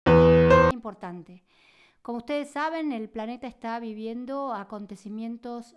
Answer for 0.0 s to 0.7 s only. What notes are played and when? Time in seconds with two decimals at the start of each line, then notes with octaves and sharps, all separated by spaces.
0.06 E2 B4
0.50 C5